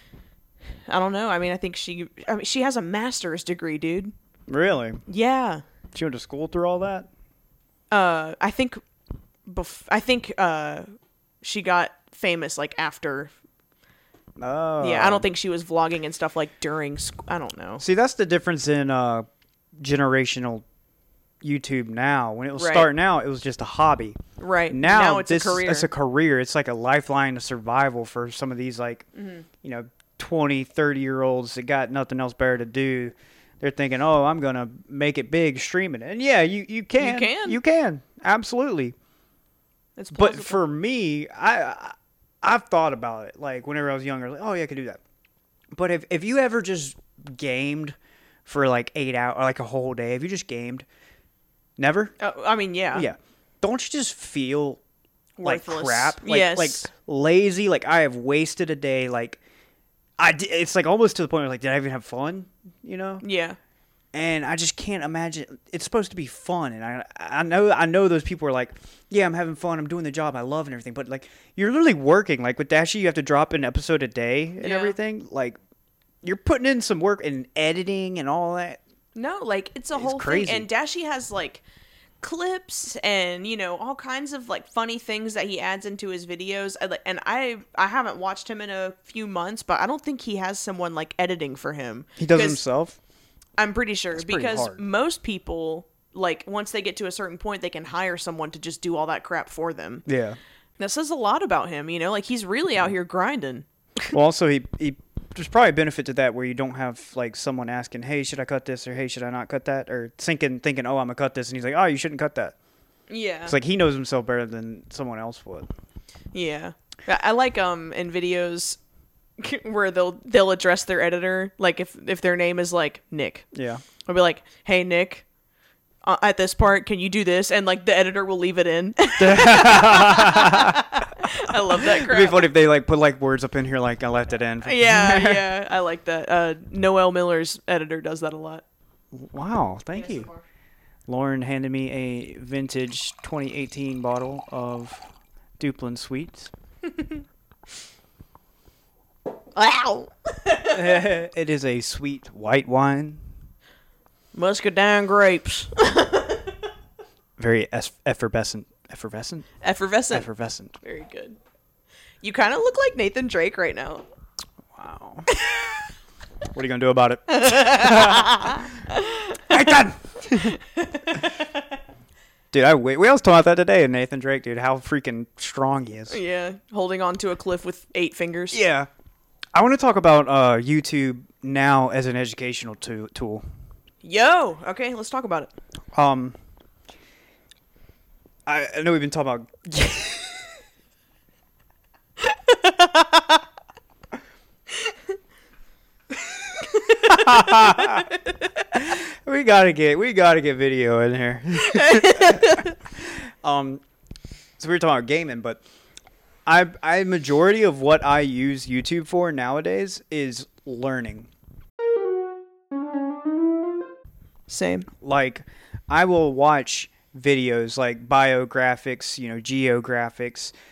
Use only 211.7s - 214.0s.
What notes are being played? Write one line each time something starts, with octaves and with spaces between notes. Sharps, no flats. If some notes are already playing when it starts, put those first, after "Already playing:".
A#4
G4
F#4
C#4
D4
C#4
D4
D#4
E4
F4
C5